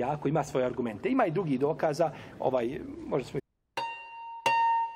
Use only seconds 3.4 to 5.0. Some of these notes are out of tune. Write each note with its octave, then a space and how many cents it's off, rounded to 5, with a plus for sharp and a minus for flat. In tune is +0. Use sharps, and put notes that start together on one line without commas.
A#5 -15
A#5 -25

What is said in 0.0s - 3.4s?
jako, ima svoje argumente. Ima i drugi dokaza, ovaj, možda smo